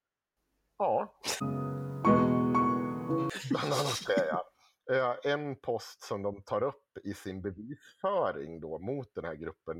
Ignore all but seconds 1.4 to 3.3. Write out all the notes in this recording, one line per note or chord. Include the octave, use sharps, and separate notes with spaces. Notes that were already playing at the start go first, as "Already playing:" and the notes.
Already playing: F#2 C#3 G#3 B3 D#6
E2 B2 G#3 B3 C#6
C#6
C#3 E3